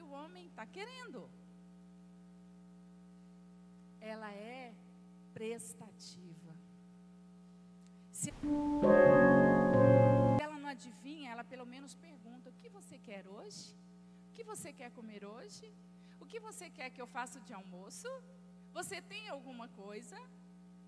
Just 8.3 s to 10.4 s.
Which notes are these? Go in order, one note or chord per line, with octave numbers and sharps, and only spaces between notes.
D4
G#3 F#4 C5 C#5 D#5
C#3 F#3 A#3
A#2 C#4 C5